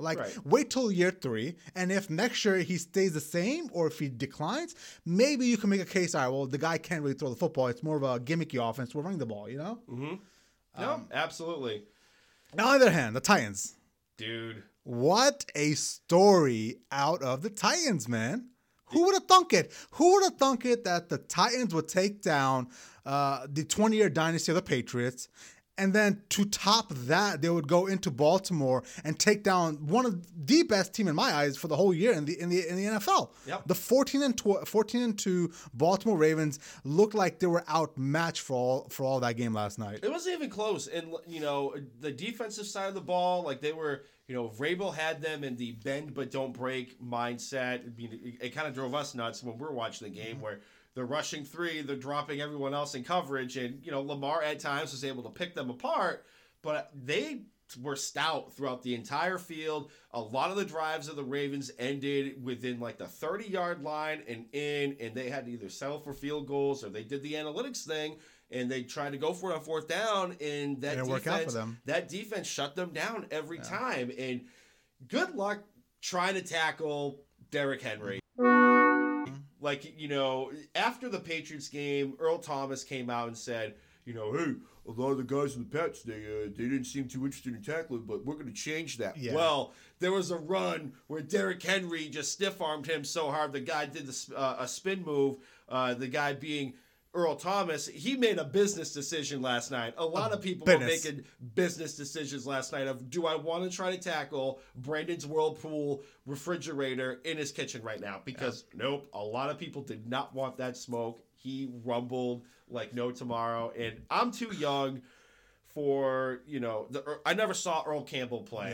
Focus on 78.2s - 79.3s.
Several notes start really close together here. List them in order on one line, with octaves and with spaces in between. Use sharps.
B3 F#4 D4